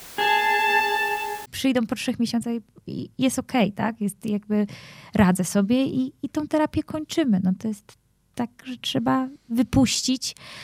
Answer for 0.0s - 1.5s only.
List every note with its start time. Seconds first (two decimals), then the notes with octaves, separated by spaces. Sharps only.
0.18 G#4 A5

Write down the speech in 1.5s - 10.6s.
przyjdą po trzech miesiącach i jest okej, okay, tak? Jest jakby radzę sobie i, i tą terapię kończymy. No to jest tak, że trzeba wypuścić